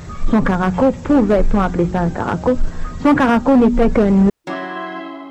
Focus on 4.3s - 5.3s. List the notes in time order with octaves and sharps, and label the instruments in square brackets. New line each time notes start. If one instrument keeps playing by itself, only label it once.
[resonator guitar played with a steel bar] F#3 [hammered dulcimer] C#4 G4 D6 [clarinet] E4 [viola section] E5 C6